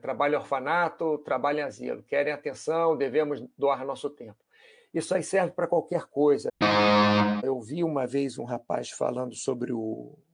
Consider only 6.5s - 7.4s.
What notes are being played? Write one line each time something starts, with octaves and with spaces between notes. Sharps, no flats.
G#2 D#4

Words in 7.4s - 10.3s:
Eu vi uma vez um rapaz falando sobre o,